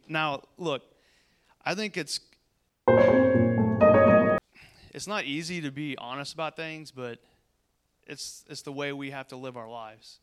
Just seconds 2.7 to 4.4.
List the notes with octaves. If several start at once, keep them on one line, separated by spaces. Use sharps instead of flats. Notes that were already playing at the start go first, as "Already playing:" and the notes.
A#2 C5
C#5
C4 C5
A#2
A3
A3 D#5
C#5
A3 D#5